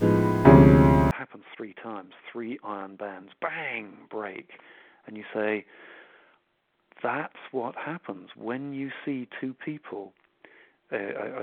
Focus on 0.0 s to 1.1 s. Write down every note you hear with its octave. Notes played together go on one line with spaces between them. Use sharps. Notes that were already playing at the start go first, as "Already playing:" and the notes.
Already playing: A2 F3 G#3 B3 D#4
D2 C3 F3 G#3 C#4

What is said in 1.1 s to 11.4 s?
happens three times, three iron bands, bang, break. And you say, that's what happens when you see two people a,